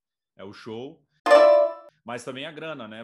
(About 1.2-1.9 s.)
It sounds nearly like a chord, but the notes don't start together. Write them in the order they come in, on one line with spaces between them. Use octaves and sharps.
F4 D5 E4